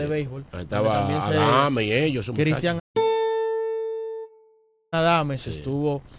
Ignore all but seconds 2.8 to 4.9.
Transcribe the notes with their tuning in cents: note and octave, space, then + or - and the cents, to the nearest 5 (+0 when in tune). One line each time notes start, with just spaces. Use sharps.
A4 +25